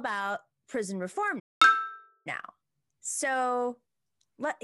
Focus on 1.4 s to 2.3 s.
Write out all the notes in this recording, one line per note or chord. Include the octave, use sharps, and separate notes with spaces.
E6 G6